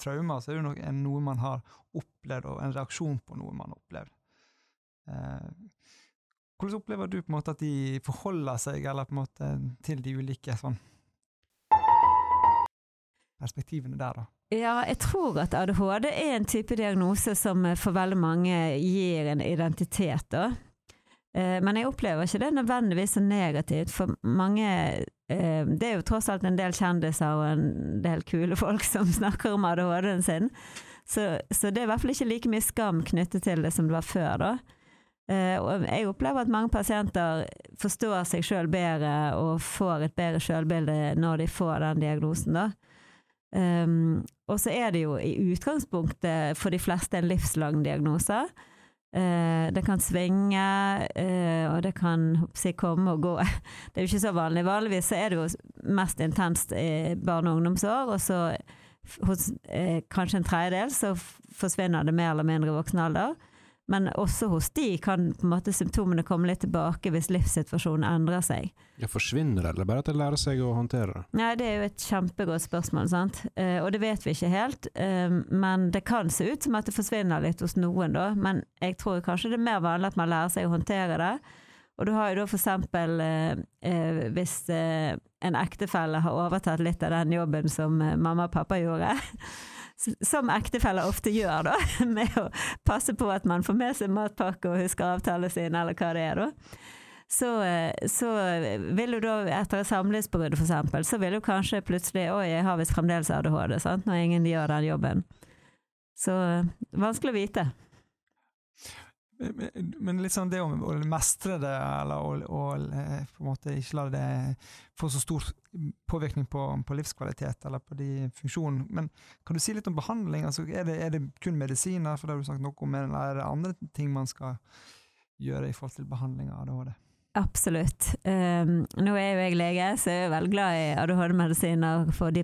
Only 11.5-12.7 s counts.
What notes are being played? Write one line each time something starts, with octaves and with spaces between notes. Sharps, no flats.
A5
A#5
B5
B5
A#5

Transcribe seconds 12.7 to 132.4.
perspektivene der, da? Ja, jeg tror at ADHD er en type diagnose som for veldig mange gir en identitet, da. Eh, men jeg opplever ikke det nødvendigvis så negativt, for mange Eh, det er jo tross alt en del kjendiser og en del kule folk som snakker om ADHD-en sin. Så, så, det er i hvert fall ikke like mye skam knyttet til det som det var før, da. Eh, og jeg opplever at mange pasienter forstår seg sjøl bedre og får et bedre sjølbilde når de får den diagnosen, da. Um, og så er det jo i utgangspunktet for de fleste en livslang diagnose. Uh, det kan svinge, uh, og det kan si, komme og gå. Det er jo ikke så vanlig. Vanligvis er det jo mest intenst i barne- og ungdomsår, og så hos uh, kanskje en tredjedel så forsvinner det mer eller mindre i voksen alder. Men også hos de kan på en måte symptomene komme litt tilbake hvis livssituasjonen endrer seg. Ja, Forsvinner det, eller bare at de lærer seg å håndtere det? Nei, Det er jo et kjempegodt spørsmål, sant. Eh, og det vet vi ikke helt. Eh, men det kan se ut som at det forsvinner litt hos noen, da. Men jeg tror kanskje det er mer vanlig at man lærer seg å håndtere det. Og du har jo da for eksempel eh, hvis en ektefelle har overtatt litt av den jobben som mamma og pappa gjorde som ektefeller ofte gjør, da, med å passe på at man får med seg matpakke og husker avtalen sin, eller hva det er, da. så, eh, så vil du da, etter et samlivsbrudd eksempel, så vil du kanskje plutselig Oi, jeg har visst fremdeles ADHD, sant, når ingen gjør den jobben. Så vanskelig å vite. Men- sånn det å, mestre det, eller å, å eh, på en måte ikke la det få så stor påvirkning på, på livskvalitet eller på de funksjonene. Men kan du si litt om behandling? Altså, er, det, er det kun medisiner, for det har du sagt noe om, eller er det andre ting man skal gjøre i forhold til behandling av ADHD? Absolutt. Um, nå er jo jeg lege, så jeg er veldig glad i ADHD-medisiner for de